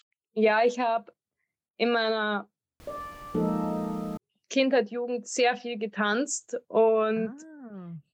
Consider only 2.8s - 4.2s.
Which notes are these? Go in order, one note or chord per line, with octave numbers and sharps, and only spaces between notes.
D5
F3 G#3 A#3 D#4 A4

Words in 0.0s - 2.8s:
Ja, ich habe in meiner